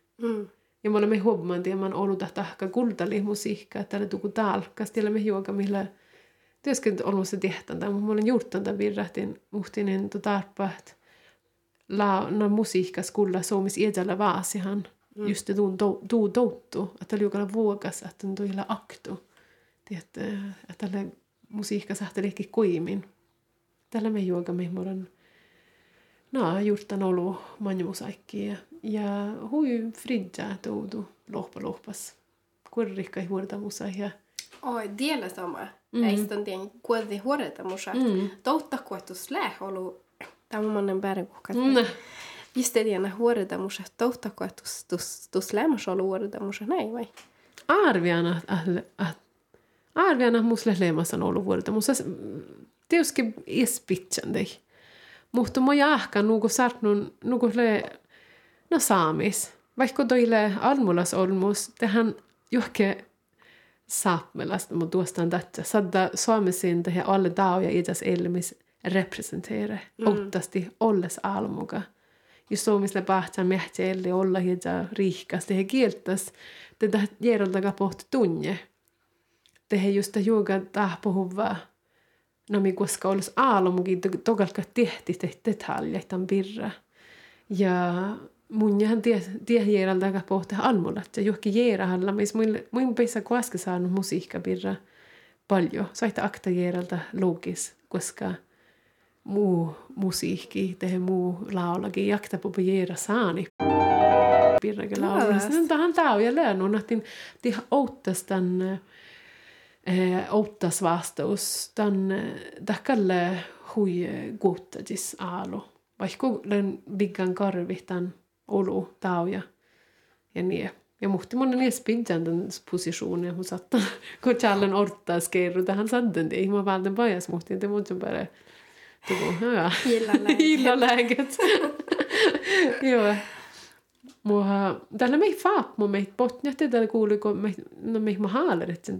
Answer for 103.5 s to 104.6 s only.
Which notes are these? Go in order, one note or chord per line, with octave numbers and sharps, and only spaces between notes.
F#2 D#3 G3 G5
A5
G5
F#5
D#5
B4
F#5
E5
D#5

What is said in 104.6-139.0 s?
birrakin laulaa. Tähän tää on ja läännut, että tiha outtas tämän eh, outtas vastaus tämän tähkälle hui guuttadis aalu. Vaikka len biggan karvi tämän olu tauja. Ja niin. Ja muhti monen edes pidjan den positionen hon satt kun challen orta skerru tähän sadden det mä valden pajas muhti det måste bara går ja gilla läget joo Mua, tällä mei faap mu meit botnjahti tällä kuului, kun me, no mei ma haalerit sen